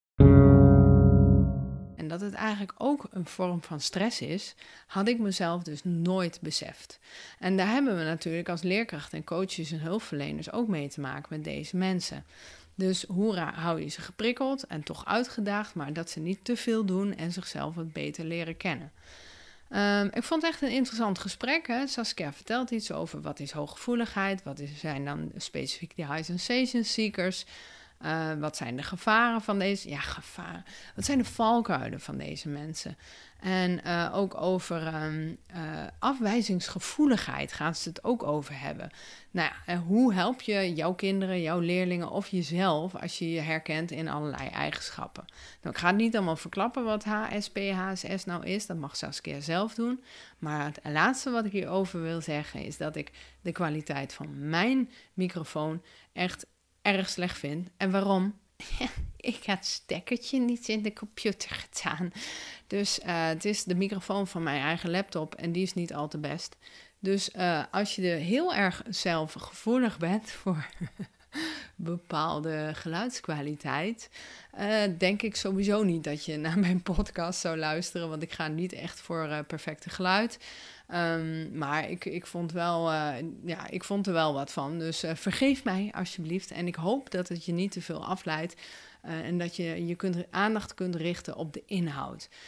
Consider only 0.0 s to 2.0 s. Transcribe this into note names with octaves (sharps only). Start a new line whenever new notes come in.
C2 F#2 C#3